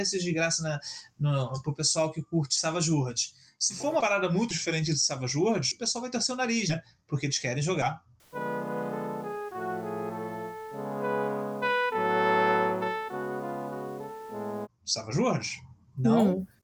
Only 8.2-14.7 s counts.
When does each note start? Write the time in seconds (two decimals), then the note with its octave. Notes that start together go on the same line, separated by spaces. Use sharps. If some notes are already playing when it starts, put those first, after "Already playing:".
8.34 D3 F3 G#3 B3 B4
8.63 B4
8.92 A4
9.23 G#4
9.52 A2 F3 A3 F#4
9.82 G#4
10.12 A4
10.72 C#3 G#3 B3
11.01 B4
11.62 B4
11.91 A2 F#3 B3 A4
12.81 A4
13.10 C#3 G#3 B3 F#4
13.41 F4
13.70 F#4
14.00 A4
14.29 A2 G#3 B3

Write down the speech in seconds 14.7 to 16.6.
Savage Worlds. Não hum.